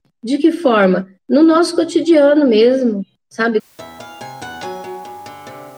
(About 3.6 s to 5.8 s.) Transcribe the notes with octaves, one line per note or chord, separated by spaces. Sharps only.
E2 E5
E3 F5
C3 G#5
E2 F#5
F#3 G#5
F#3
G2
D3
C3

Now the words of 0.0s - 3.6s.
De que forma? No nosso cotidiano mesmo, sabe?